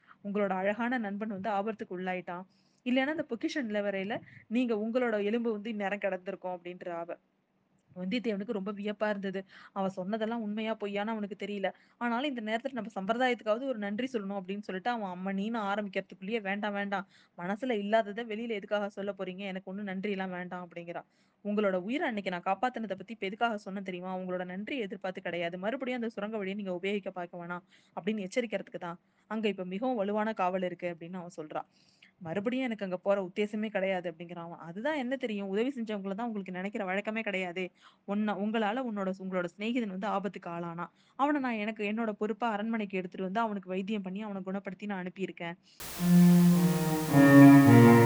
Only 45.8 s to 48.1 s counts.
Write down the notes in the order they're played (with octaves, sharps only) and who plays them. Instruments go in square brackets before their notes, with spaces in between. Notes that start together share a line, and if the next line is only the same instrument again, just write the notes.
[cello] F3
D#3
C#3
A#2